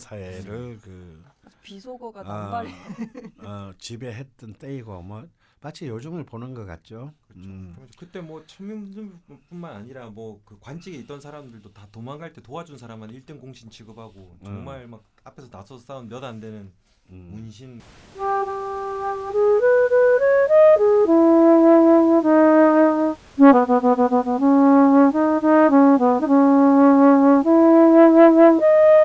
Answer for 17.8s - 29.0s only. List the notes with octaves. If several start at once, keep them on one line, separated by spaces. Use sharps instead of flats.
G4
G4
G#4
B4
B4
C#5
D#5
G#4
E4
D#4
C#4
B3
B3
B3
B3
B3
B3
C#4
D#4
D#4
C#4
B3
D#4
C#4
E4
D#5